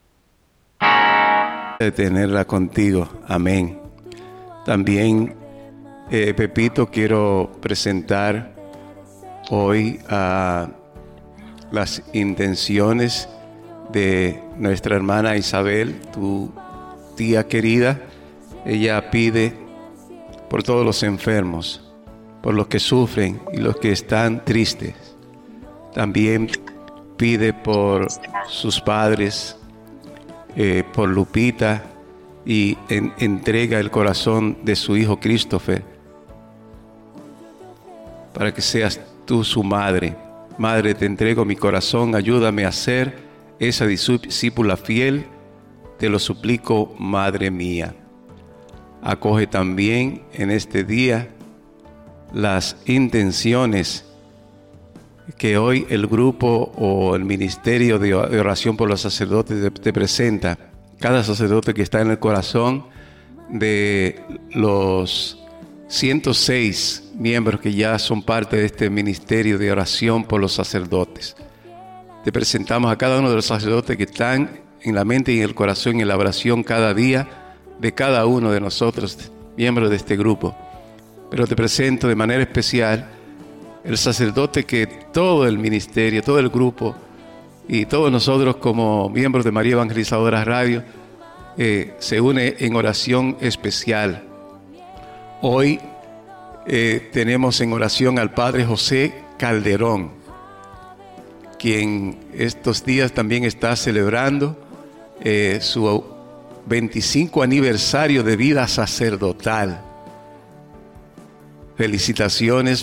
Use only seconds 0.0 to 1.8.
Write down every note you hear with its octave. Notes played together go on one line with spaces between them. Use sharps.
G#3 A#3 C#4 D#4 E4 F#4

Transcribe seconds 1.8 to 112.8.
de tenerla contigo. Amén. También, eh, Pepito, quiero presentar hoy a las intenciones de nuestra hermana Isabel, tu tía querida. Ella pide por todos los enfermos, por los que sufren y los que están tristes. También pide por sus padres, eh, por Lupita y en- entrega el corazón de su hijo Christopher para que seas tú su madre. Madre, te entrego mi corazón, ayúdame a ser esa discípula fiel, te lo suplico, Madre mía. Acoge también en este día las intenciones que hoy el grupo o el ministerio de oración por los sacerdotes te- presenta. Cada sacerdote que está en el corazón de los 106 miembros que ya son parte de este ministerio de oración por los sacerdotes. Te presentamos a cada uno de los sacerdotes que están en la mente y en el corazón en la oración cada día de cada uno de nosotros, miembros de este grupo. Pero te presento de manera especial el sacerdote que todo el ministerio, todo el grupo y todos nosotros como miembros de María Evangelizadora Radio eh, se une en oración especial. Hoy eh, tenemos en oración al Padre José Calderón, quien estos días también está celebrando eh, su 25 aniversario de vida sacerdotal. Felicitaciones,